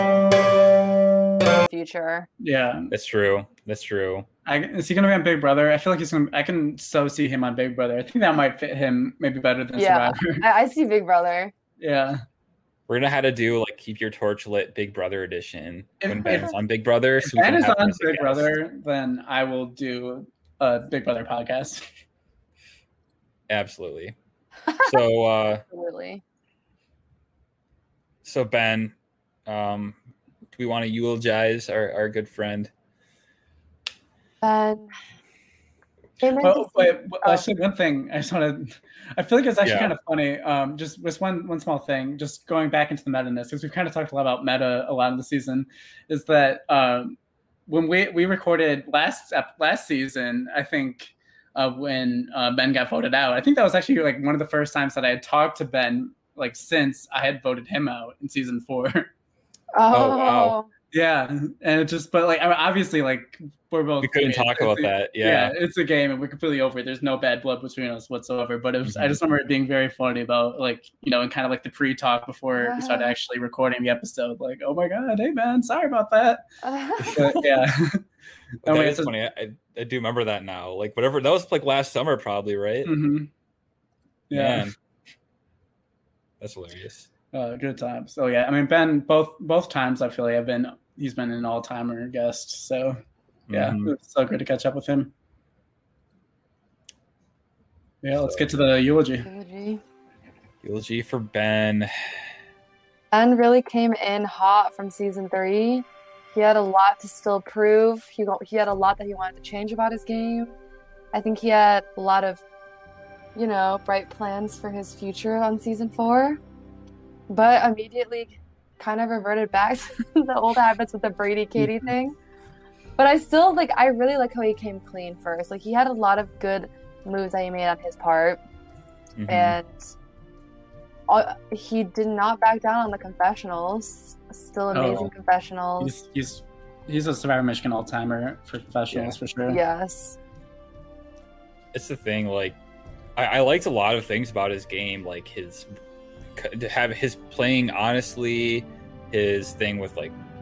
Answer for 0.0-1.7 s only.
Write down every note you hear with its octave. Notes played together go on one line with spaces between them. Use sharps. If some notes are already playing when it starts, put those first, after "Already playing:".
Already playing: G3
G3
F#3
F3